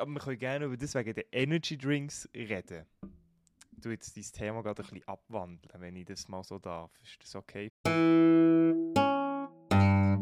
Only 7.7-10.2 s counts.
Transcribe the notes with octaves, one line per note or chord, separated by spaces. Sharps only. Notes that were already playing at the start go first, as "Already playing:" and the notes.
E3
C#4
G2